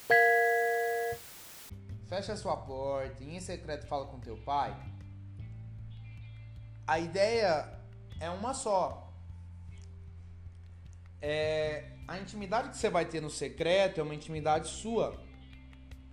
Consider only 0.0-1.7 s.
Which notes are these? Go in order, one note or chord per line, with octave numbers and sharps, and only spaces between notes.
A#4 F5 G#6 B6